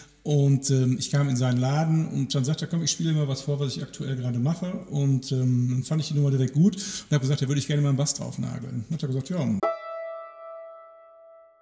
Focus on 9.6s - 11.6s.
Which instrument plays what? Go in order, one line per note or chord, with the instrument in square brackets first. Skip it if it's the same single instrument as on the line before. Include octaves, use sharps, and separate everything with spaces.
[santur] E5 D6 E6